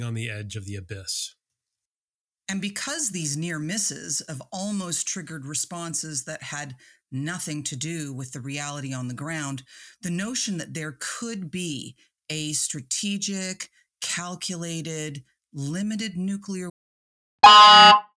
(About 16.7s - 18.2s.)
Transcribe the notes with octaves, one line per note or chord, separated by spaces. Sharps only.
G#5 C6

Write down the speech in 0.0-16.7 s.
on the edge of the abyss. And because these near misses have almost triggered responses that had nothing to do with the reality on the ground, the notion that there could be a strategic, calculated, limited nuclear